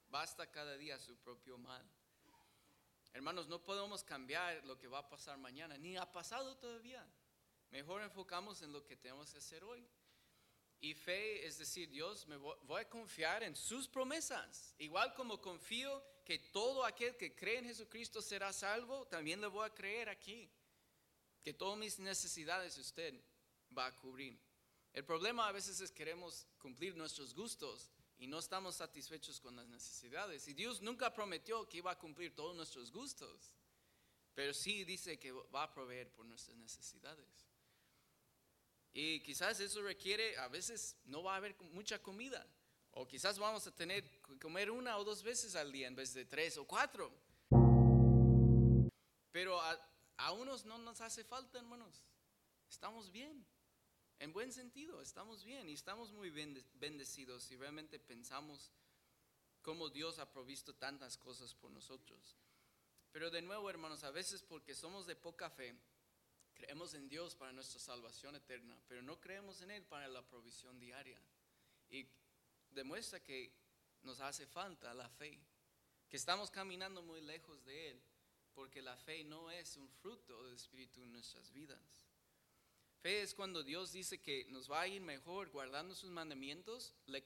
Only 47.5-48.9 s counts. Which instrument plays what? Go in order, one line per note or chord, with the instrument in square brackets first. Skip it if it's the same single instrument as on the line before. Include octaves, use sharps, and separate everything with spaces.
[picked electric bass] C2 A#2